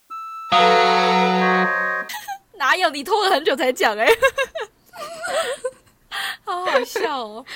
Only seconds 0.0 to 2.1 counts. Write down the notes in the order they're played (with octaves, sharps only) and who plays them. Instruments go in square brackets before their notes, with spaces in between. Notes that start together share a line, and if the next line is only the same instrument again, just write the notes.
[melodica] E6
[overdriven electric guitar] F#3 [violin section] A4 B4 A#5 [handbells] F5 D#6
[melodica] C5 C#5 D#5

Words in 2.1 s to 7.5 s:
哪有？你拖了很久才讲哎，好好笑哦。